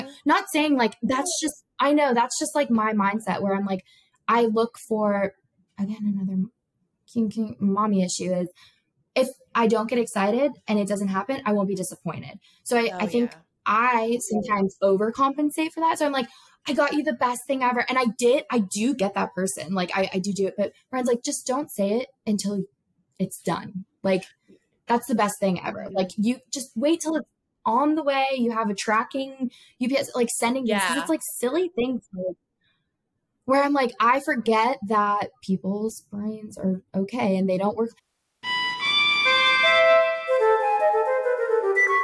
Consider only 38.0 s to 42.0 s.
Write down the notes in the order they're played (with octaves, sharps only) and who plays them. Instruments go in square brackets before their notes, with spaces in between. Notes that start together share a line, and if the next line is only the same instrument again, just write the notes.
[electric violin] B5
[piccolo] C#6 [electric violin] D6
[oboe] C5
[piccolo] E5
[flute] C5
A4
G#5
D#5
A4
C5
B4
A#4
A4
G4
B6
C#6